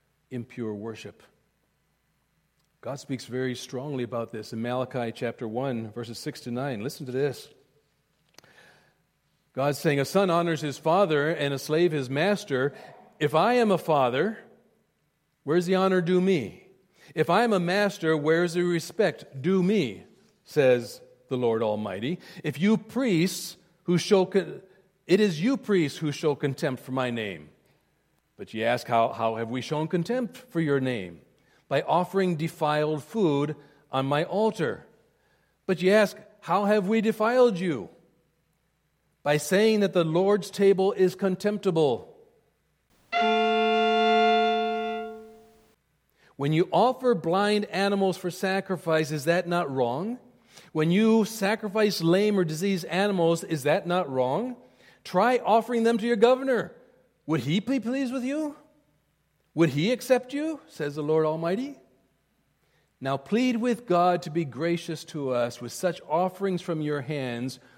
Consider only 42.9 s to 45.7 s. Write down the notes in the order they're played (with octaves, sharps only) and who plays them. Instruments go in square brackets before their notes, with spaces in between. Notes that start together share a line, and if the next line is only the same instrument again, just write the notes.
[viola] A3 F5